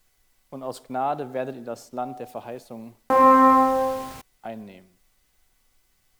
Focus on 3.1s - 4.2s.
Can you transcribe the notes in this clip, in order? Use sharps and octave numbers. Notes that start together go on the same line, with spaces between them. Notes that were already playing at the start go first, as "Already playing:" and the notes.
Already playing: C4